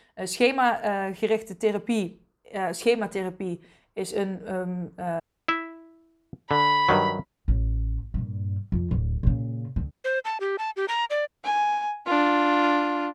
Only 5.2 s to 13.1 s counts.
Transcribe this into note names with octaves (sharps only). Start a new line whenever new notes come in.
E4 E5
D3 B5
G2 D#3 F#3
A1
G2 A#2
F2
D1
A#2 C#3
D2
C5
A5
G4
A5
G4
A#5
D5
G#5
D4 F4